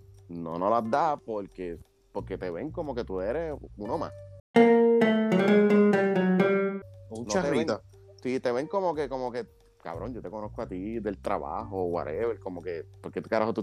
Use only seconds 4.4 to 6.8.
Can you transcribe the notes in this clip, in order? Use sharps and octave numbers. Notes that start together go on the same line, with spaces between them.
A#3
A3
F#3
G3
G#3
G#3
G3
F#3
G3